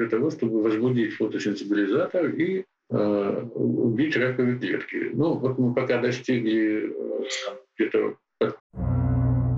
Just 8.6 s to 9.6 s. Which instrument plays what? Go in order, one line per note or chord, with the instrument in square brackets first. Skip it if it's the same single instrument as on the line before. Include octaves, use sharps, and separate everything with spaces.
[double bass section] B1 F2 B2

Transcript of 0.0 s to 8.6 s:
для того, чтобы возбудить фотосенсибилизатор и э, убить раковые клетки. Ну, вот мы пока достигли э, где-то под